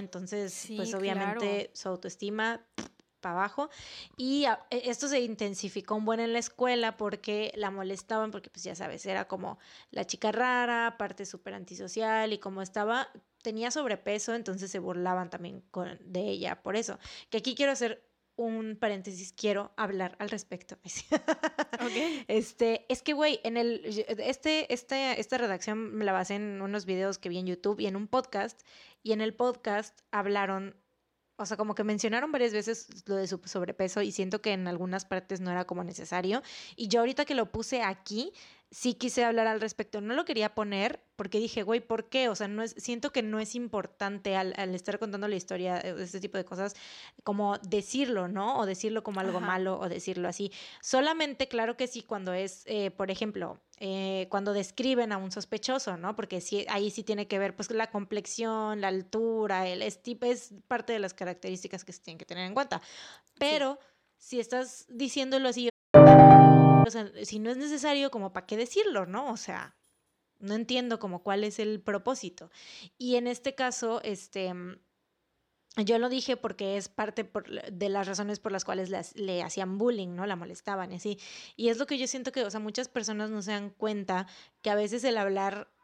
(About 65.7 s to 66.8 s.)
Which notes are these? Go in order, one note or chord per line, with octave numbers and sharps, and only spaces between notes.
C3 D#3 D5
G5
G5
G5